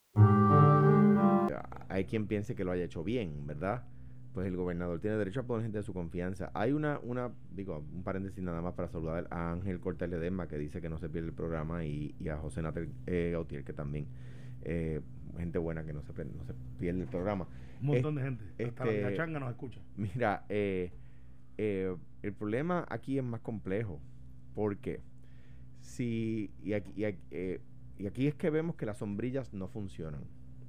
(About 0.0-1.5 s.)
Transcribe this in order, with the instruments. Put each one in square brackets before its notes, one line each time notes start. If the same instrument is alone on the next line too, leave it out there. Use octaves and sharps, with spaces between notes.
[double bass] G#2 [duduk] G4
[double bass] D3
G#3
[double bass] G3 [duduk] F4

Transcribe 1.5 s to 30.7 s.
hay quien piense que lo haya hecho bien, ¿verdad? Pues el gobernador tiene derecho a poner gente de su confianza. Hay una, una digo, un paréntesis nada más para saludar a Ángel Cortés que dice que no se pierde el programa, y, a José Natel eh, Gautier, que también eh, gente buena que no se, no se pierde el programa. Un montón de gente. Hasta la este, changa nos escucha. Mira, eh, el problema aquí es más complejo. Porque si. Y aquí, y, y aquí es que vemos que las sombrillas no funcionan.